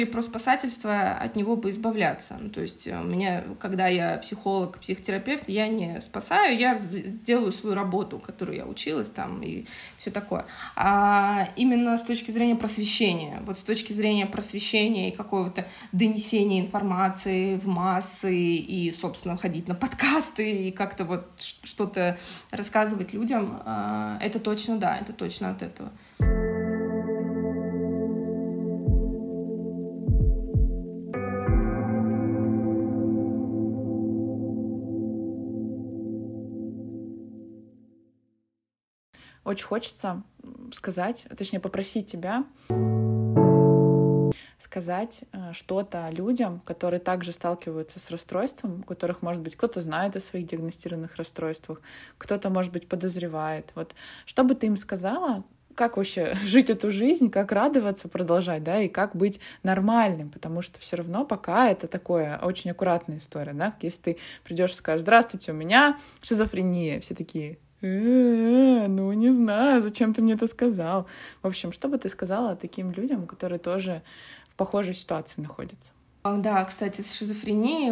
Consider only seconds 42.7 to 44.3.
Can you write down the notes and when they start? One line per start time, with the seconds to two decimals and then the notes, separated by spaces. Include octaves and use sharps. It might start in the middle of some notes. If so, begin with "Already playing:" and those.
Already playing: A2 A3 F#4
43.36 C#3 F#3 C#4 E4 A4